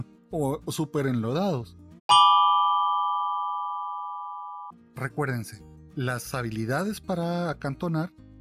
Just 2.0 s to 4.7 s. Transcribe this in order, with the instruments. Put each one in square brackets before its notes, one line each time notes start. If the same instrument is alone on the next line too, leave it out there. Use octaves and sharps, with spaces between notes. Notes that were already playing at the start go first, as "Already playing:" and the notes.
[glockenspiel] G#5 B5 D6 G7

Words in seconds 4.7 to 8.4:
Recuérdense, las habilidades para acantonar